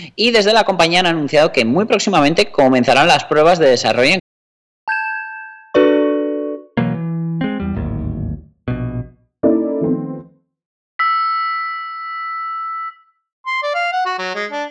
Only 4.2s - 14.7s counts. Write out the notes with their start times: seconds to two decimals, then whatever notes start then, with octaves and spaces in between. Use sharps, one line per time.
4.88 A5 G6 G#6 E7
5.74 D4 F#4 A4 B4 D5 C#6
6.77 B2 E3 F#3 A#3
6.94 E3
7.41 G#3 C4
7.60 E2 G3
7.75 D1 G#1 D#2
8.68 A#1 B2
9.43 A#3 C#4 D#4 E4 A4 D5
9.81 D#3 F3 A3 B3 C4
10.99 E6 B6
13.46 C6
13.63 D5
13.75 F5
13.92 F#5
14.06 F#4
14.19 F#3
14.35 G#3
14.52 D4